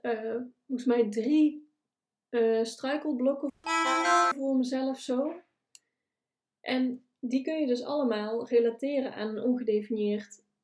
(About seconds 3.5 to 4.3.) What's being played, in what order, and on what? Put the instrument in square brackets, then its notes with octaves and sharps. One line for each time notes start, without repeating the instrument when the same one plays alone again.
[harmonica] E4 [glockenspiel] A5
[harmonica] C4 E4
[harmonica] F4 [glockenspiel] E6 G6 C7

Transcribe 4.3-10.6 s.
voor mezelf zo. En die kun je dus allemaal relateren aan een ongedefinieerd